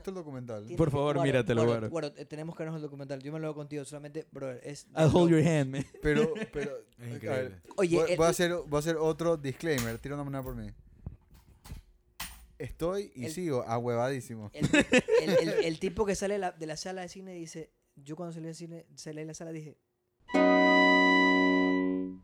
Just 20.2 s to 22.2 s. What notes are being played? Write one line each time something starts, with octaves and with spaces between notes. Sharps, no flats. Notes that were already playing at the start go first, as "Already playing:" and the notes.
F#2 B3 D#4 D#5 B5